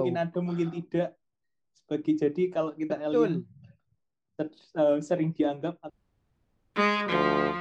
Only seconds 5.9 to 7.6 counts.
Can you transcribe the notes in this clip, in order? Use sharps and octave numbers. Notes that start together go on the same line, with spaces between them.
G#3
D2 F3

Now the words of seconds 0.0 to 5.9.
mungkin ada mungkin tidak sebagai jadi kalau kita Betul. alien ter, uh, sering dianggap Betul.